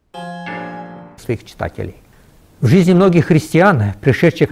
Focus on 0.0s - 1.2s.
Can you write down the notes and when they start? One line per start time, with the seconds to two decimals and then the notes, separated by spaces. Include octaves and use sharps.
0.14 F3 G#5
0.46 A1 G2 A#2 D4 C5 C#5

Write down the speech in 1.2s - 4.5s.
своих читателей. В жизни многих христиан, пришедших